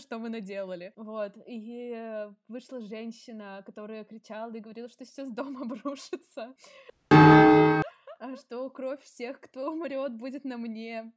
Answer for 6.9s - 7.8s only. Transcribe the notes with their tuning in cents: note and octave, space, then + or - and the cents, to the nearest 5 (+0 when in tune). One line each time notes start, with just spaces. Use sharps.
D#3 +0 A4 -45